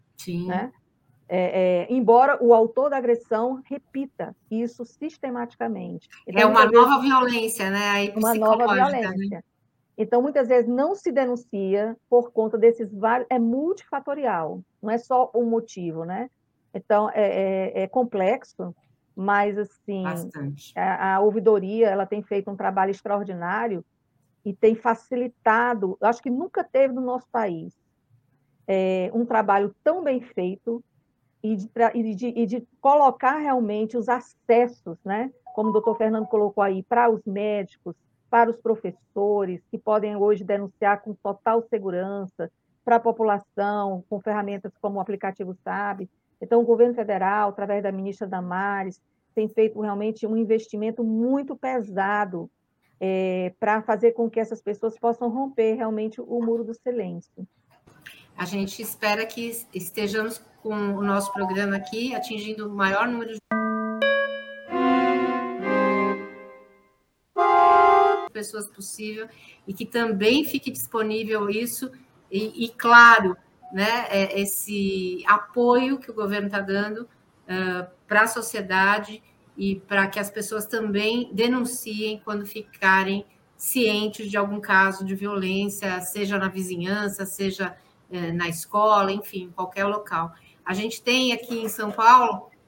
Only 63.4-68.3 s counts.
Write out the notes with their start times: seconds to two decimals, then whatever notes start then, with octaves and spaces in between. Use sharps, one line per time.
63.51 A3
64.02 C#5
64.71 B3 C4 F4 F#4
65.61 G3 C4 D#4 G4 G#4 C5
67.38 F4 G4 G#4 F5